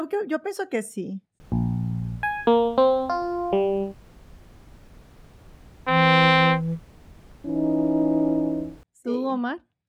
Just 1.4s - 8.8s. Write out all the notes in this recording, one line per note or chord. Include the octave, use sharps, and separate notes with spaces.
A#1
G#5
A#3
C4
F4
G3
E3 C4
E3 C#4 D#4